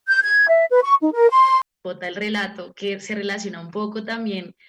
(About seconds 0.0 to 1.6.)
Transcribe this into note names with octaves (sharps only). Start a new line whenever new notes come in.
G6
G#6
E5
B4
C#6
D#4
A#4
C6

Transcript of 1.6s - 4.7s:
bota el relato que se relaciona un poco también